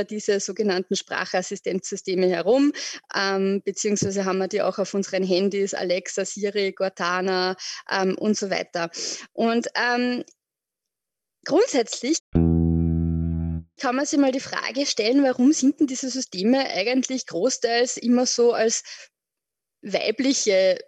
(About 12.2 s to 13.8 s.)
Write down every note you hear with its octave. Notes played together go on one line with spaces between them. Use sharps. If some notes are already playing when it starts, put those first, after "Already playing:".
E2